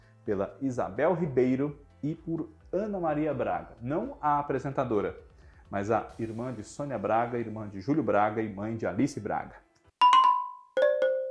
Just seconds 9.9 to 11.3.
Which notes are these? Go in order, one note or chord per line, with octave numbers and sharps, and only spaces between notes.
B5
C6
B5
C5
D5
C5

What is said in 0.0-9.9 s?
pela Isabel Ribeiro e por Ana Maria Braga, não a apresentadora, mas a irmã de Sônia Braga, irmã de Júlio Braga e mãe de Alice Braga.